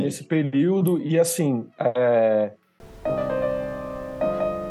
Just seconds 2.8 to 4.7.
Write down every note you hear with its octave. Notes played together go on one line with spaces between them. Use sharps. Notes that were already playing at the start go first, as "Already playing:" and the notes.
Already playing: D2
C2 C3 D#3 D#5
D5
C5
D5
G2 D3 F3 D#5
D#5